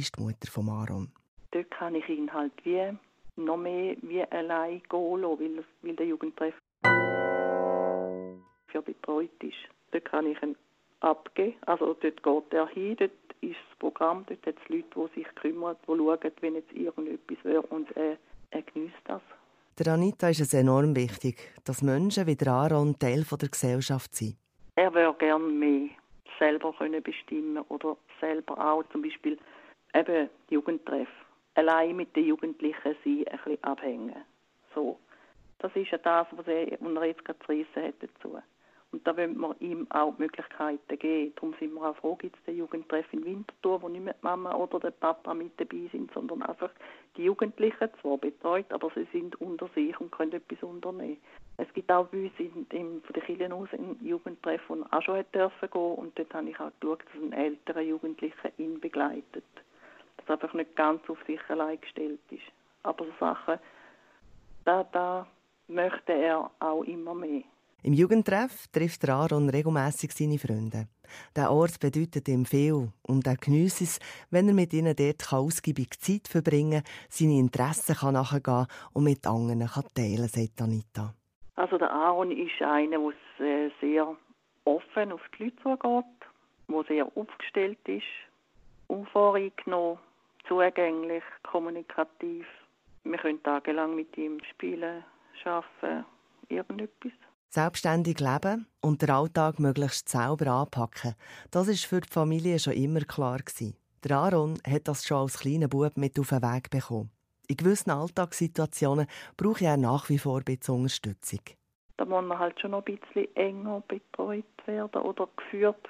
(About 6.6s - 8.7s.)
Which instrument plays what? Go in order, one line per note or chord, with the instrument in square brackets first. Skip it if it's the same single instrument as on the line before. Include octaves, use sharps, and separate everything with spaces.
[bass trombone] F#2 [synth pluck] A#2 F#3 [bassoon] C4 [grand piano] B5 F#6 B6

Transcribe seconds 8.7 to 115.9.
ja betreut ist. Dort kann ich ihn abgeben, also dort geht er hin, dort ist das Programm, dort hat es Leute, die sich kümmern, die schauen, wenn jetzt irgendetwas wäre und äh, er genießt das. Der Anita ist es enorm wichtig, dass Menschen wie der Aaron Teil der Gesellschaft sind. Er würde gerne mehr selber können bestimmen oder selber auch zum Beispiel eben Jugendtreff allein mit den Jugendlichen sein, ein bisschen abhängen. So. Das ist ja das, was er, jetzt gerade zu reissen hat dazu. Und da wollen wir ihm auch die Möglichkeiten geben. Darum sind wir auch froh, gibt es den Jugendtreff in Winterthur, wo nicht mehr die Mama oder der Papa mit dabei sind, sondern einfach die Jugendlichen, zwar betreut, aber sie sind unter sich und können etwas unternehmen. Es gibt auch bei uns in, in, von den Kirchen aus einen Jugendtreff, wo er auch schon dürfen gehen und dort habe ich auch geschaut, dass ein älterer Jugendlicher ihn begleitet es einfach nicht ganz auf sich allein gestellt ist. Aber so Sachen, da, da möchte er auch immer mehr. Im Jugendtreff trifft Aaron regelmäßig seine Freunde. Der Ort bedeutet ihm viel und er geniesst es, wenn er mit ihnen dort ausgiebig Zeit verbringen kann, seine Interessen kann nachgehen und mit anderen kann teilen sagt Anita. Also der Aaron ist einer, der äh, sehr offen auf die Leute zugeht, der sehr aufgestellt ist, unvoreingenommen zugänglich, kommunikativ. Wir können tagelang mit ihm spielen, arbeiten, irgendetwas. Selbstständig leben und den Alltag möglichst sauber anpacken, das ist für die Familie schon immer klar gewesen. Der Aaron hat das schon als kleiner Bub mit auf den Weg bekommen. In gewissen Alltagssituationen brauche er nach wie vor ein bisschen Unterstützung. Da muss man halt schon noch ein bisschen enger betreut werden oder geführt